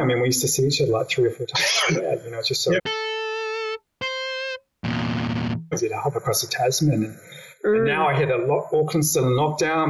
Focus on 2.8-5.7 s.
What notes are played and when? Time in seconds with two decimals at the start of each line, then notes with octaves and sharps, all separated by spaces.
2.86 A4
4.02 C5
4.84 E2 A#2